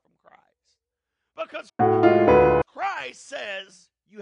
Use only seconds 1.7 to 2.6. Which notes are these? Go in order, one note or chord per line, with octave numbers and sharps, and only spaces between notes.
A2 F#4
G#3 F4
D2 B4